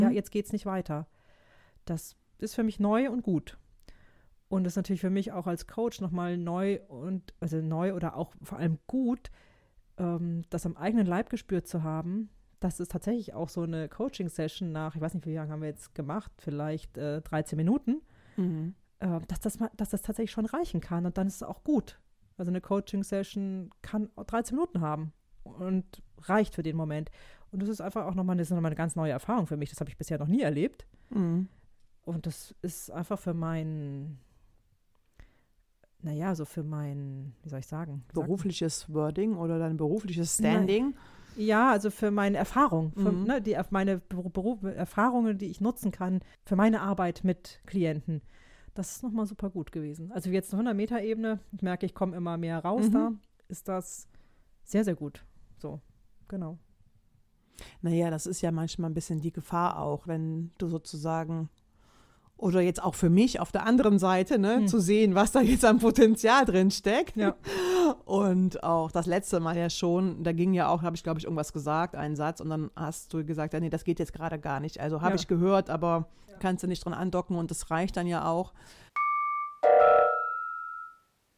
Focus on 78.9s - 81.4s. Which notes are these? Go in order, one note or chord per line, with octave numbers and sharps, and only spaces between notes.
D6 C#7
A#4 B4 D5 D#5 F5 F#5
E6 F6